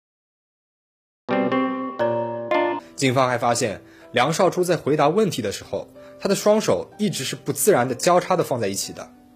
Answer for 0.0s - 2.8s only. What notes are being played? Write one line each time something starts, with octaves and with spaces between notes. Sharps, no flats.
B2 G3 C4
C4 G4
A#2 C#5 D5 A#5
D4 F4 D#5 A#5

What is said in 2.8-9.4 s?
警方还发现梁少初在回答问题的时候。他的双手一直是不自然的交叉的放在一起的，